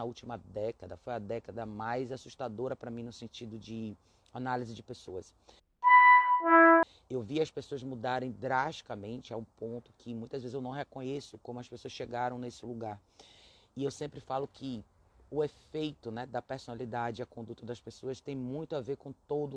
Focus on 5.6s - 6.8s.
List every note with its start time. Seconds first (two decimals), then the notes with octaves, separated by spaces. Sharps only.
5.83 B5
6.43 E4